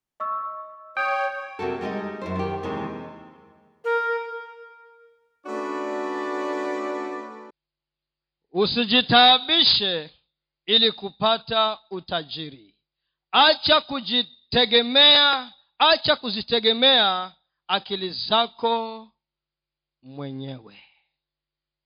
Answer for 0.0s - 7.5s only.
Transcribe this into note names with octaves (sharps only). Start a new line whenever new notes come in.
D#5 C#6 E6
C#5 G5 D#6
C3 A#3 F#4 A4
G3 G#3 D#4 D#5
F#2 E4 C5
D#3 G4
D#2 C3 D#3 E3 G#3
A#4
A3 C#4 D4 F#4 B4 D5